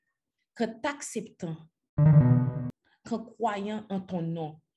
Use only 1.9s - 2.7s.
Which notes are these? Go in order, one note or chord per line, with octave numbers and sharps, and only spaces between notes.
D3
D#3
D3
B2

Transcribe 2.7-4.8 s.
qu'en croyant en ton nom,